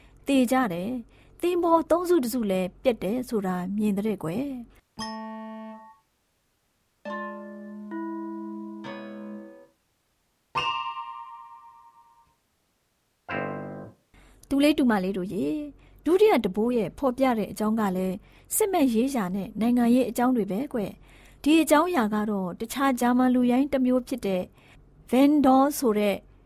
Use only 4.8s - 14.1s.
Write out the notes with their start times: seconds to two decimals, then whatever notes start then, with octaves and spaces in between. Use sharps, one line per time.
4.99 A3 A5 C#6 A#6
7.05 G#3 F4 D5 A5
7.91 E4
8.84 C3 B3 C#5
10.55 A#5 C6 D6 E7 F7
13.29 G1 C4 E4 C5 F5